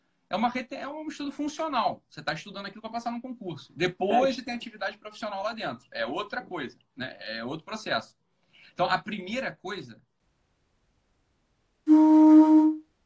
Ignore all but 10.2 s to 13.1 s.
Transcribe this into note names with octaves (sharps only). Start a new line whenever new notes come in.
D#4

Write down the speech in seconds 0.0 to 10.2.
É, uma, é um estudo funcional. Você está estudando aquilo para passar no concurso. Depois é. você tem atividade profissional lá dentro. É outra coisa. Né? É outro processo. Então, a primeira coisa